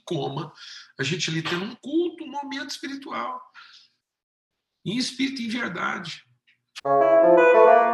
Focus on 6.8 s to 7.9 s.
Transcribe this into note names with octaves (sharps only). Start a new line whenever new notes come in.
C#3
E4
F3
B4
A3
A#3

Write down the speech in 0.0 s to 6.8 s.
coma, a gente ali tendo um culto, um momento espiritual. Em espírito e em verdade.